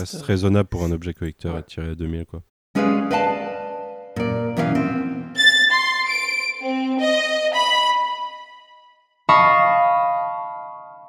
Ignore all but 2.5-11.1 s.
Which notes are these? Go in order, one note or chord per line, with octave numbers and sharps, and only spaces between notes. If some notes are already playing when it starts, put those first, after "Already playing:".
G#3 C#4 G#4 B4 D5 F5
B4 D5 D#5 F5 G#5 A5
A#2 D5
B2 E3 C#4 C#5 F5
C4
A6
C6
D7
C4
D#5
B5
D#5 F5 A5 B5 C#6 D#6